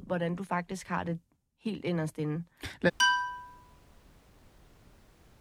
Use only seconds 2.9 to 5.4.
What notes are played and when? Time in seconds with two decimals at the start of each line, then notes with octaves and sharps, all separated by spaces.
3.00 B5 G6